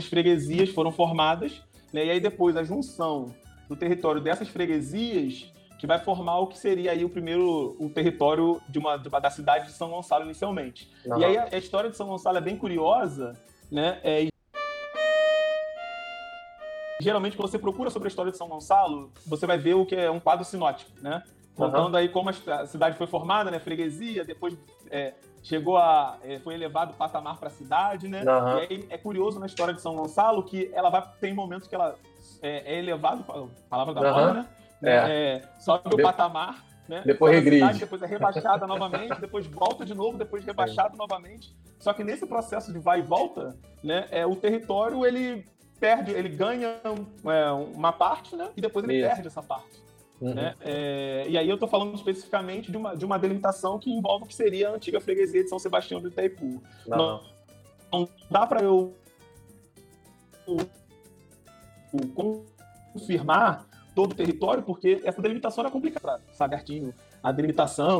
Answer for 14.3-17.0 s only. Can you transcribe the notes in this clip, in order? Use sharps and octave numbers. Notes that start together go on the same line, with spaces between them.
D5
D#5
F5
D#5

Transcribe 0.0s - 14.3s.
freguesias foram formadas, né, e aí depois a junção do território dessas freguesias que vai formar o que seria aí o primeiro o território de uma, de uma da cidade de São Gonçalo inicialmente. Uhum. E aí a, a, história de São Gonçalo é bem curiosa, né? É, e